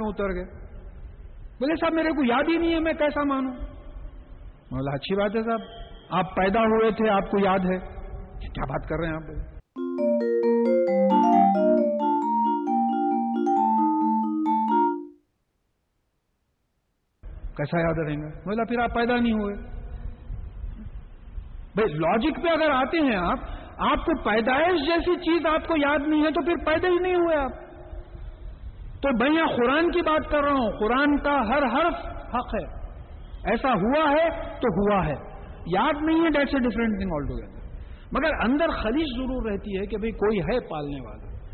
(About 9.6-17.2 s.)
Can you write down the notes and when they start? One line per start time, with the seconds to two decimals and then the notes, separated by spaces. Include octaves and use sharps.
9.76 C4 F4
9.98 A#3 D5
10.21 F4 A#4
10.43 A#3 A#4
10.65 F4 C5
10.87 G3 C5
11.10 A#3 D4 F4 A5
11.23 F5
11.32 G3 G5
11.55 A#3 D4 F4 D#5
11.77 A3 D5
12.00 D4 F4 A5
12.22 A3 A#5
12.45 D4 F4
12.67 A#3 G5
12.89 D4 F4
13.11 A#3
13.34 D4 F4
13.46 G5
13.56 A3 A5
13.78 D#4
14.01 A3
14.23 D#4
14.46 A3 A5
14.68 D4 F4 A#5